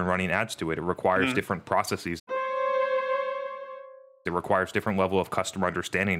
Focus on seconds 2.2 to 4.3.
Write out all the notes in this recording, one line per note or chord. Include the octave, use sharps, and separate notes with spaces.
C5 C#5